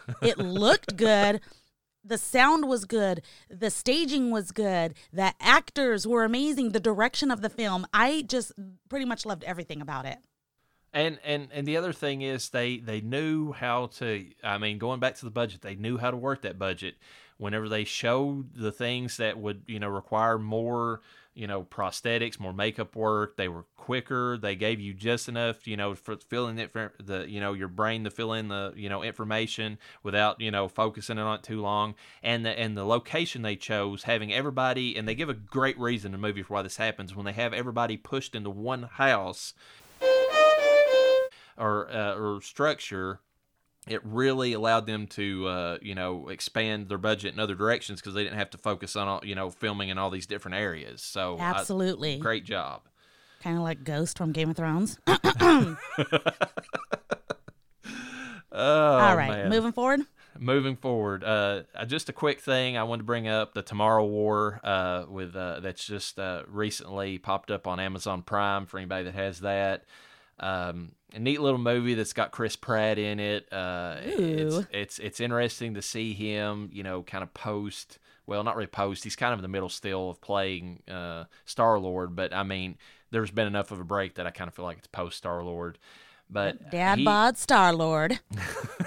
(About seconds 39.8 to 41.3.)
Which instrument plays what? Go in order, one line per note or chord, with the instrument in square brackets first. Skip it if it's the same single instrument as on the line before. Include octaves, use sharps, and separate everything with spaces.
[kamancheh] C5
D#5
D5
C5